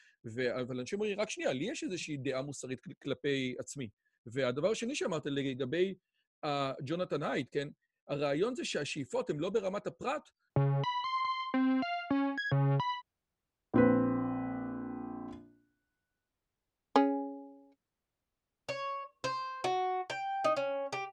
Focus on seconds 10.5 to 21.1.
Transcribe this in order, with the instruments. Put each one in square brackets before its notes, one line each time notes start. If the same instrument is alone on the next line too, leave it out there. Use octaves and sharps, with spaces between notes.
[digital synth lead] C#3
B5
C6
C6
C4
F5
C#4
G#6
C#3
B5
[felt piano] A#1 C4 B4
[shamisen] C#4 G#4
[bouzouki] C#5
C5
F#4
G5
D#4
C#4
G4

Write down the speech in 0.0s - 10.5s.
ו... אבל אנשים אומרים, רק שנייה, לי יש איזושהי דעה מוסרית כלפי עצמי. והדבר השני שאמרת לגבי uh, ג'ונתן הייט, כן? הרעיון זה שהשאיפות הן לא ברמת הפרט.